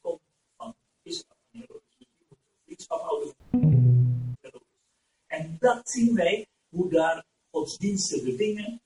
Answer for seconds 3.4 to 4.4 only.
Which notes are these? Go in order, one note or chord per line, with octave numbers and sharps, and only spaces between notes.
B3
D#3
B2